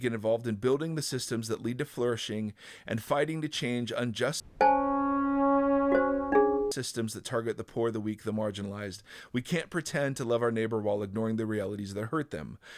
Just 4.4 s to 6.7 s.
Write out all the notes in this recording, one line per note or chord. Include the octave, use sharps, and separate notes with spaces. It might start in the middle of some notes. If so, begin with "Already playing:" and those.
C#4 C5 G#5 A5
F#4 C5
D4 G#4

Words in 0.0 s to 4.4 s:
get involved in building the systems that lead to flourishing and fighting to change unjust